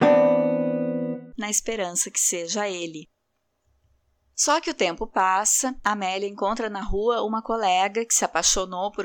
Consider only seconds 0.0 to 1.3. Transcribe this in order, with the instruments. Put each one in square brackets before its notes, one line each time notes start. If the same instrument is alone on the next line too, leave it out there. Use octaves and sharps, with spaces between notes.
[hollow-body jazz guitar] E3 B3 C4 D4